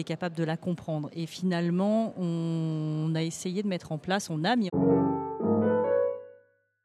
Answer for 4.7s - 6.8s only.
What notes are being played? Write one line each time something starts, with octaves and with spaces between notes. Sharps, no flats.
F#2 C#3 E3 A4
A#4
G4 A4
G#2 F3 A3 G#4 A#4
A4 B4
B4 C#5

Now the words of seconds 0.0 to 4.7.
capable de la comprendre. Et finalement, on a essayé de mettre en place, on a mis